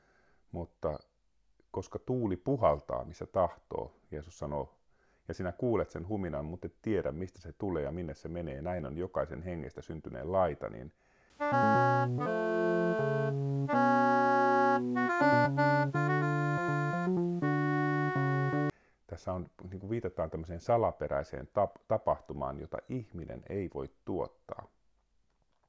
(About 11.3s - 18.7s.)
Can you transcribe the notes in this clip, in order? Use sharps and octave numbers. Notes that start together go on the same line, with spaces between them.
D4
B2 C#4
A2
B2
D3 B3
F3 A3
C#3
D4
B2 C#4
F#4
F4
C#3 D4
B2
C#3
D4
D3 F4
F#4
F4
F3
D3
F3
F#3
F3
D3 F#4
C#3
D3